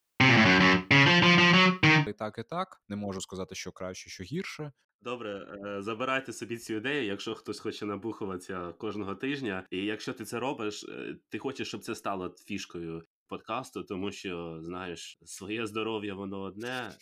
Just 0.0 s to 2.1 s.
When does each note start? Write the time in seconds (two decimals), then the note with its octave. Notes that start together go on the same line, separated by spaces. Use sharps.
0.21 C3
0.29 A#2
0.37 A2
0.45 F#2
0.60 F#2
0.91 C#3
1.06 F3
1.23 F3
1.39 F3
1.54 F#3
1.84 D#3